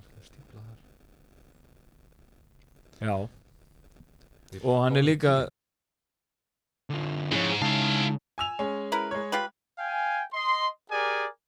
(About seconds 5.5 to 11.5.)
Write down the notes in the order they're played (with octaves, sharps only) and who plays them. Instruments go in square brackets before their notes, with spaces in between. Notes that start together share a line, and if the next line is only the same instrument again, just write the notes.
[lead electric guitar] D3 F4
[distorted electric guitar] G#2 [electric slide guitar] F3 C#4 E4 [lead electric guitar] G#4 C#5
[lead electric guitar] C#3 [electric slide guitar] G#3 D#4 A5 [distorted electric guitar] E4 F5
[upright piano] G#5 E6 F7
G#3 C#4
[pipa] E4 A#4 B4
[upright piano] G#3 C#5
[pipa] F4 G4 B4
[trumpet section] F5 G5 G#5
D#5 C6
G4 G#4 A#4 D5 G#5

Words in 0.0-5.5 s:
Það er. Já, og hann er líka